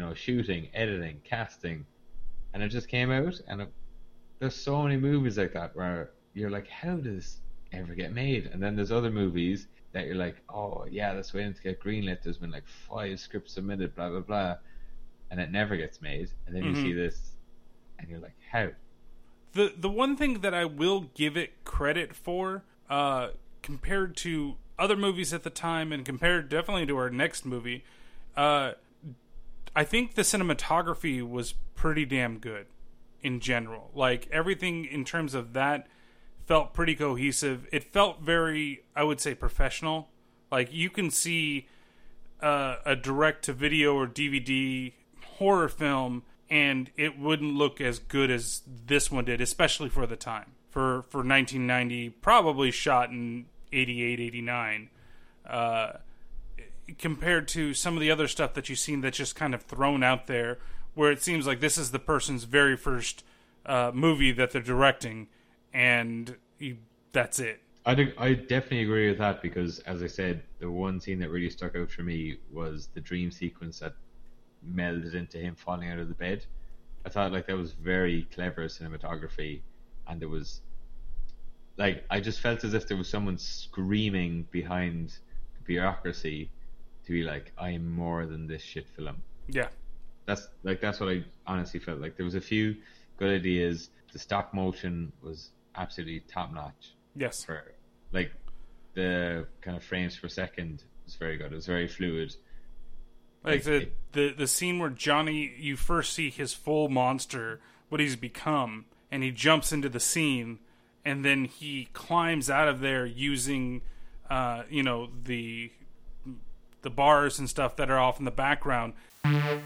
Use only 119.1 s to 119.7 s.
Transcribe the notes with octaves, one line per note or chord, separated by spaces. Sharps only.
D3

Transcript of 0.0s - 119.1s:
know shooting editing casting and it just came out and it, there's so many movies like that where you're like how does this ever get made? And then there's other movies that you're like oh yeah that's waiting to get greenlit there's been like five scripts submitted blah blah blah and it never gets made. And then Mhm. you see this and you're like how? The the one thing that I will give it credit for, uh, compared to other movies at the time, and compared definitely to our next movie, uh, I think the cinematography was pretty damn good in general. Like everything in terms of that felt pretty cohesive. It felt very, I would say, professional. Like you can see uh, a direct to video or DVD horror film, and it wouldn't look as good as this one did, especially for the time. For for 1990, probably shot in 88, 89. Uh, compared to some of the other stuff that you've seen that's just kind of thrown out there, where it seems like this is the person's very first uh, movie that they're directing, and you, that's it. I I definitely agree with that because, as I said, the one scene that really stuck out for me was the dream sequence that melded into him falling out of the bed. I thought like that was very clever cinematography, and there was like I just felt as if there was someone screaming behind the bureaucracy to be like, "I'm more than this shit film." Yeah, That's like that's what I honestly felt like. There was a few good ideas. The stop motion was absolutely top notch yes, for like the kind of frames per second was very good. It was very fluid. like Like, the, it- the the scene where Johnny, you first see his full monster, what he's become, and he jumps into the scene, and then he climbs out of there using, uh, you know, the the bars and stuff that are off in the background.